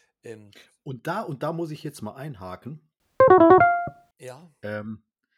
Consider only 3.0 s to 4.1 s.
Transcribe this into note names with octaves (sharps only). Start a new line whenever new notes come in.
C5
F#4
E4
F#4
F5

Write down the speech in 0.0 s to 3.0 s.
Ähm, Und da, und da muss ich jetzt mal einhaken.